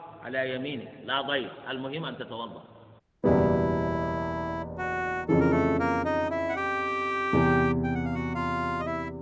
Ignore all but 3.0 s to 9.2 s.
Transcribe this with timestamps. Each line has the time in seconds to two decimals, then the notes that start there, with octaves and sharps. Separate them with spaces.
3.24 F#1 E2 B2 G3 B3 E4
4.78 F#4
5.28 F2 C#3 E3 A4
5.40 A#4
5.51 A3 A4
5.79 A#3 A#4
6.05 D#4 D#5
6.30 E4 E5
6.49 F#5
6.56 G4 G5
7.33 E2 C3 E3
7.84 G5
7.95 F#5
8.05 F5
8.15 F#4 F#5
8.35 F4 F5
8.80 D#5
8.86 E4 E5